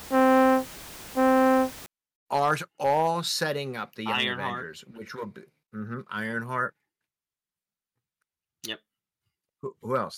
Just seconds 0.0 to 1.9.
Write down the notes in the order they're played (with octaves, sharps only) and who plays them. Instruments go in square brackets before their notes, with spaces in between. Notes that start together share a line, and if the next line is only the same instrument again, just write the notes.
[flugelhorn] C4
C4